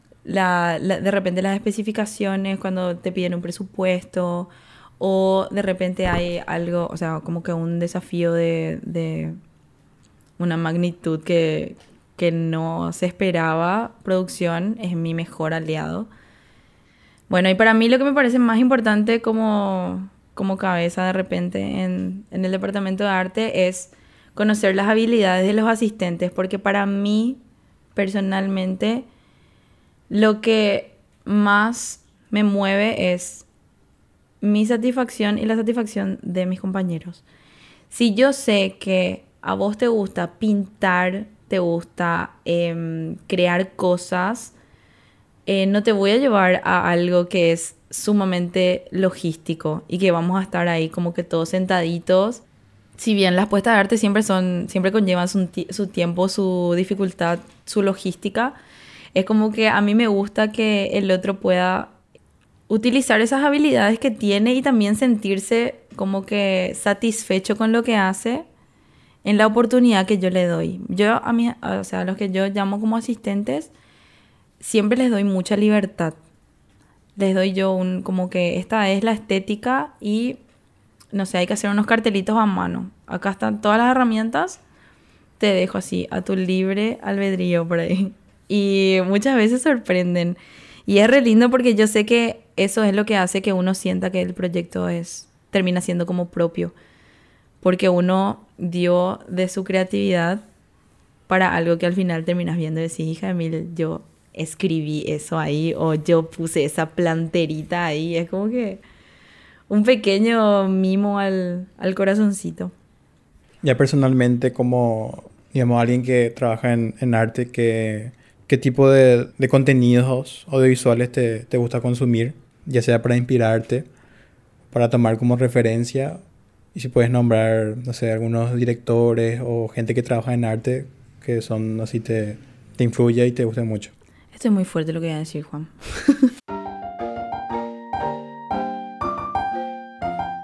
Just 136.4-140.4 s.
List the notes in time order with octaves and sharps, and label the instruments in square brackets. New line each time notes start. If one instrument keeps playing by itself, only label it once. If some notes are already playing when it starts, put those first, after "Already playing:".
[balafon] G3 D4 G4 [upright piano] A#5
[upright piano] G5
F5
[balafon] A#3 F4 A#4 D5 [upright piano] F5
[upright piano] F5
G5
[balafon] A#3 F4 A#4 D5 [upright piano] A#5
[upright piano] G5
[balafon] D3 A#3 G4 A#4 D5 [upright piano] A#5
[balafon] G3 A#3 D4 G4 C5 [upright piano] G5
[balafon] G3 C4 F4 D5 [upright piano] D6
[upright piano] D6
G5
[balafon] A#3 F4 C5
[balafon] F3 C4 F4 [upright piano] F5
[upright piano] G5